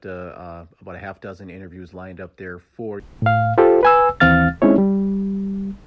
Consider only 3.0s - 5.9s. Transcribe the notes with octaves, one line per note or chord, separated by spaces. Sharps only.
A2 F5
F4 G4 A4 C5
B4 G#5 E6
D#2 E3 C4 F5 F6 A6
G#3 C4 C#4 D#4 E4 C#5
G3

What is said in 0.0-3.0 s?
uh, uh, about a half dozen interviews lined up there for